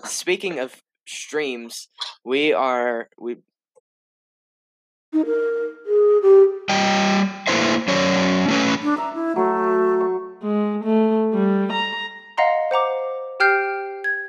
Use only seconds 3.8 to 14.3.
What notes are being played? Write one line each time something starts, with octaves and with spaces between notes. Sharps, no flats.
D#4
A#4
G#4
G4
G3 D#5 G5
A3 A#3 E4 B4 C5 E5
F#3 C#4 C#5 D5
A3 C#4 B4
D4
E5 A#5
E4
F#3 A3
C#6
G#3
A3
G3
A#5
D#5 F5 F#5 A#5 C6
C5 F#5 A#5 D6
G4 G5 F6 G6 C7 D7
G#6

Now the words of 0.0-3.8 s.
speaking of streams, we are we